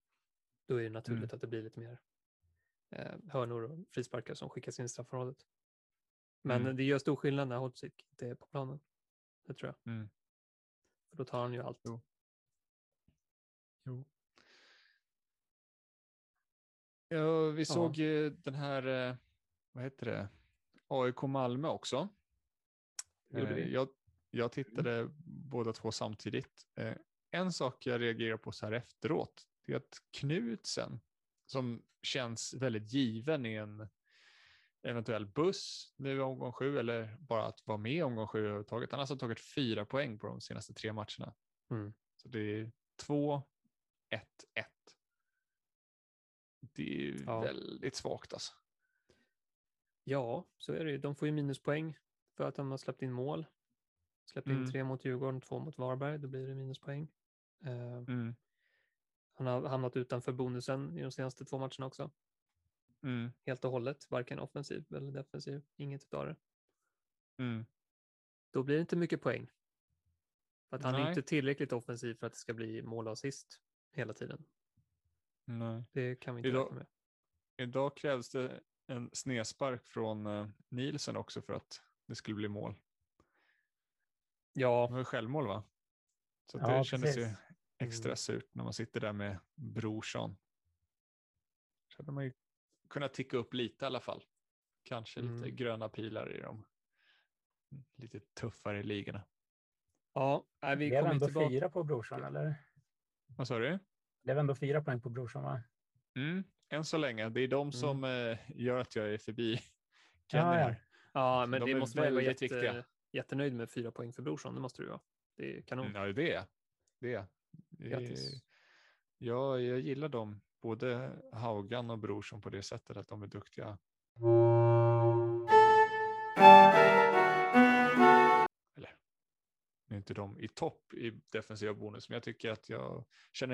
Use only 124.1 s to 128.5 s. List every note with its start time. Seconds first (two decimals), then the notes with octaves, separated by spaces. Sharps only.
124.19 A#2
125.49 A4
126.37 G3 A5
126.73 A#4 E5
127.14 F#4
127.53 B3
127.99 F#4 A4